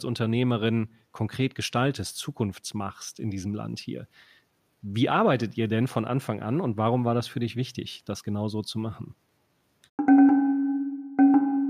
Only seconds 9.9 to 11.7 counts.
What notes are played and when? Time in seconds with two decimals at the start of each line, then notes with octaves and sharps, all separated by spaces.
9.99 D4
10.08 C#4
10.18 C#4
10.29 D4
11.19 C#4
11.34 D4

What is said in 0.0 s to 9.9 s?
Unternehmerin konkret gestaltest, Zukunftsmachst in diesem Land hier. Wie arbeitet ihr denn von Anfang an und warum war das für dich wichtig, das genau so zu machen?